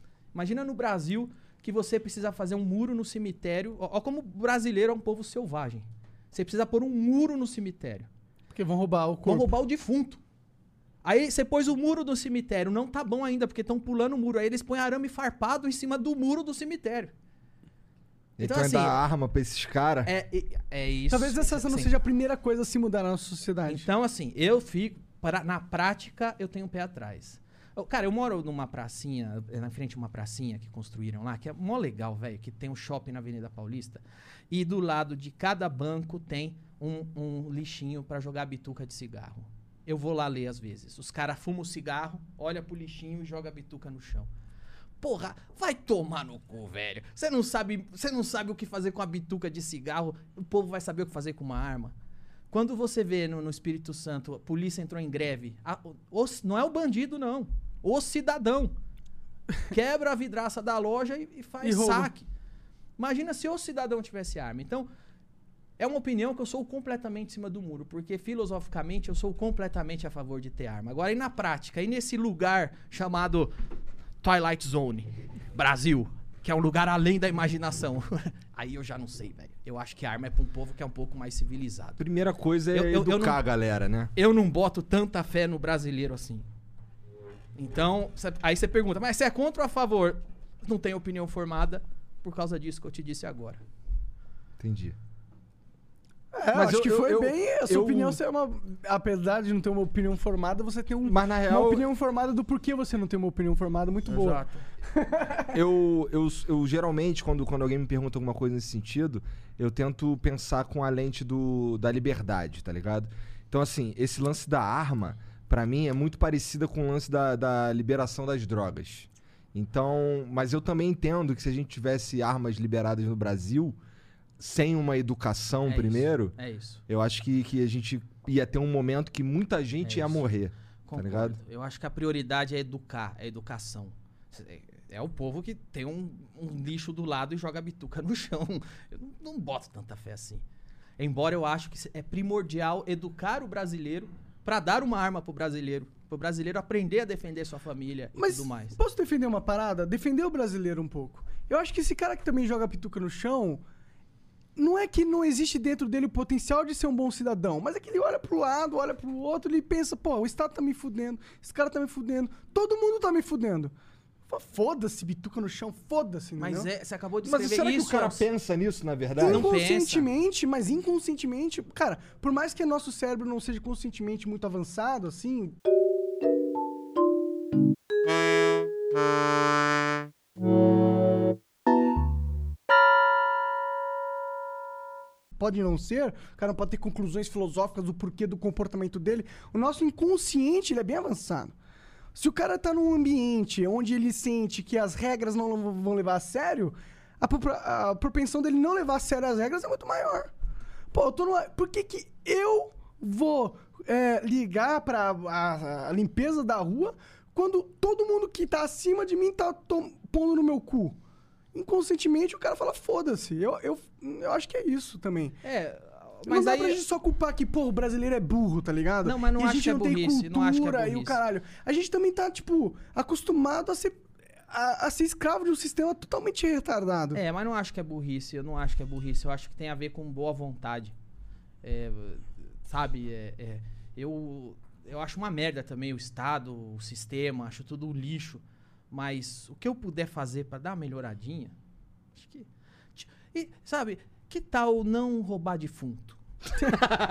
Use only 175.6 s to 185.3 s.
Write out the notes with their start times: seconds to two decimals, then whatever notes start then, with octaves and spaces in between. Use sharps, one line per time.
175.65 F#4 G4 D5 D#5
176.21 D4 F#4 A#4 B4 E5
176.55 A5
176.96 D#4 F4 D5 C6
177.52 B2 D3 G#3 C4 D#4
177.90 G#4
178.07 E3
178.94 D3
180.38 A2 F#3
181.66 B3 E4 F#4 B4 A5 A#5
181.96 D2
182.69 C#5 A#5 B5 F6 A6 A#6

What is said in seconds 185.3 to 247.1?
pode não ser, o cara não pode ter conclusões filosóficas do porquê do comportamento dele, o nosso inconsciente, ele é bem avançado. Se o cara tá num ambiente onde ele sente que as regras não vão levar a sério, a, a propensão dele não levar a sério as regras é muito maior. Pô, eu tô numa... Por que que eu vou é, ligar pra a, a limpeza da rua quando todo mundo que tá acima de mim tá pondo no meu cu? Inconscientemente o cara fala, foda-se. Eu, eu, eu acho que é isso também. É, Não mas dá aí- pra gente só culpar que, pô, o brasileiro é burro, tá ligado? Não, mas não e a acho gente que é não tem burrice, cultura não acho que é e o burrice. caralho. A gente também tá, tipo, acostumado a ser, a, a ser escravo de um sistema totalmente retardado. É, mas não acho que é burrice. Eu não acho que é burrice. Eu acho que tem a ver com boa vontade. É, sabe, é, é, eu, eu acho uma merda também o Estado, o sistema, acho tudo um lixo. Mas o que eu puder fazer pra dar uma melhoradinha, acho que. E, sabe, que tal não roubar defunto?